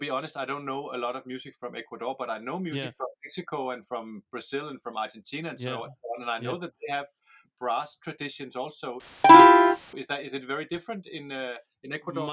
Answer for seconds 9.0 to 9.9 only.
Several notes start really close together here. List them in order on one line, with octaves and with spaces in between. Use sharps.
G5 E4 F4 G4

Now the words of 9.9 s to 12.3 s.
Is that is it very different in uh, in Ecuador?